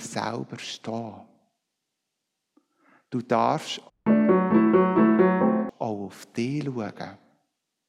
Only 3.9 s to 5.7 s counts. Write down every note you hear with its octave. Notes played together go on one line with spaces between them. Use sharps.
A3 D4
F#3
A3 E4
F#3
A3 E4
F#3
A3 C4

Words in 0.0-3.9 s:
selber stehen. Du darfst